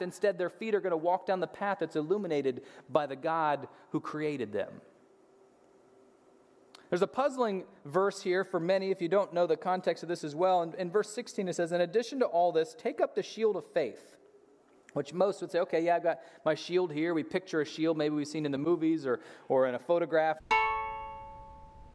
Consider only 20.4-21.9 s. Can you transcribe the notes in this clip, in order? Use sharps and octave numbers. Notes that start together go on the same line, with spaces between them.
A4 C#5 B5 C#6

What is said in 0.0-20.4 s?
Instead, their feet are going to walk down the path that's illuminated by the God who created them. There's a puzzling verse here for many if you don't know the context of this as well. In, in, verse 16, it says, In addition to all this, take up the shield of faith. Which most would say, okay, yeah, I've got my shield here. We picture a shield, maybe we've seen in the movies or, or in a photograph.